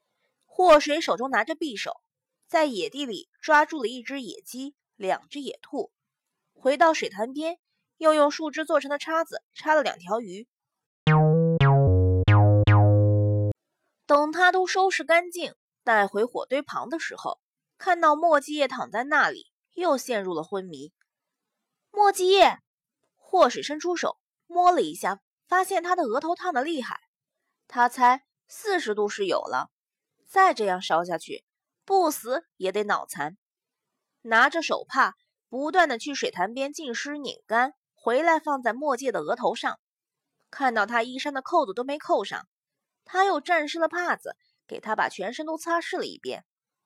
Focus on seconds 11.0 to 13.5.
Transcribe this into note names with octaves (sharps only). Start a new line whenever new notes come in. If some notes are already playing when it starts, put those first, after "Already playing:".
D#3
E3
C#3
F#2
G#2
G#2